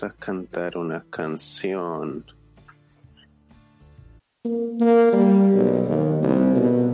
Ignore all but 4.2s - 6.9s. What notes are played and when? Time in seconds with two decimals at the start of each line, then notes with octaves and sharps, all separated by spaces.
4.45 A#3
4.81 A#3
5.13 G3
5.54 B1
5.86 D#2
6.23 C2
6.56 B2